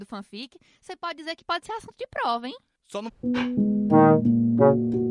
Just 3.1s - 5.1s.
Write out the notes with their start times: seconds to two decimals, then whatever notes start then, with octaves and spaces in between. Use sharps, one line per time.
3.23 B3
3.57 G#3
3.91 A#2 D#3
4.25 A#2
4.59 C#3 F#4
4.93 F#4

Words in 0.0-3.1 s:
fanfic, você pode dizer que pode ser assunto de prova, hein? Só não